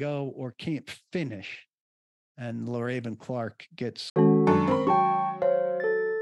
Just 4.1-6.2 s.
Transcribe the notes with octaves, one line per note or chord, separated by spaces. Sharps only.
D#3 G#3 C#4 F#4 A4
F#2 D4 A4 C#6
C4 A#4 B5
F#3 G5 A5 C#6
C5 C#5 F5
A4 A6